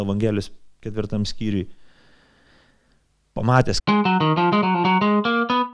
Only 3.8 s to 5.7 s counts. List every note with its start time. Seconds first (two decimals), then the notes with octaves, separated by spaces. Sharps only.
3.88 G#3
4.05 F#3
4.20 D#3
4.37 F3
4.53 G#3
4.63 F#3
4.74 F3
4.85 F#3
5.01 G#3
5.25 A#3
5.50 B3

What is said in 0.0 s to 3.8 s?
Evangelijos ketvirtam skyriui, pamatęs,